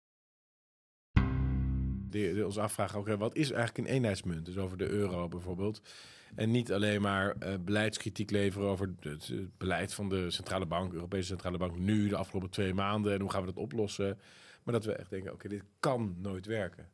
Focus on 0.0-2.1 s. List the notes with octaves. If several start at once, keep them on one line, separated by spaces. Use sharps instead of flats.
C2 G2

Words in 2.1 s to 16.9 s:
Die, die ons afvragen, ook, wat is eigenlijk een eenheidsmunt? Dus over de euro bijvoorbeeld. En niet alleen maar uh, beleidskritiek leveren over het, het, beleid van de centrale bank, Europese centrale bank, nu de afgelopen twee maanden en hoe gaan we dat oplossen. Maar dat we echt denken, oké, dit kan nooit werken.